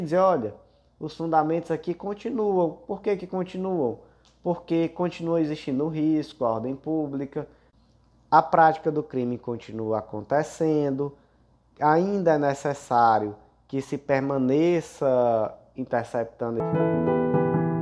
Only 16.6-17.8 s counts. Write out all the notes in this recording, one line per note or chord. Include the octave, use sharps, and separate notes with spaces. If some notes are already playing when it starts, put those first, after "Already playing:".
Already playing: E3 E4 A4
E3 B4
E4 A4
E2
G4 B4
E2
E3 G4 B4
E3